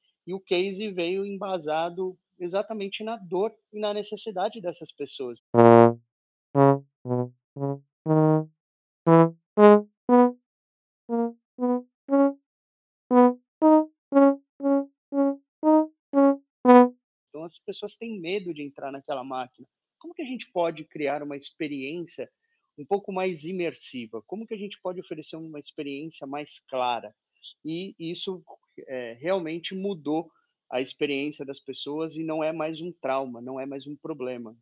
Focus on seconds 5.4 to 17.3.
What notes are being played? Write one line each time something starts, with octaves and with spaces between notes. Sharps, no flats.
A#2
C#3
B2
C#3
D#3
E3
G#3
B3
A#3
B3
C#4
B3
D#4
C#4
C#4
C#4
D#4
C#4
B3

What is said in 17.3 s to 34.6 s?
Então, as pessoas têm medo de entrar naquela máquina. Como que a gente pode criar uma experiência um pouco mais imersiva? Como que a gente pode oferecer uma experiência mais clara? E isso é, realmente mudou a experiência das pessoas e não é mais um trauma, não é mais um problema.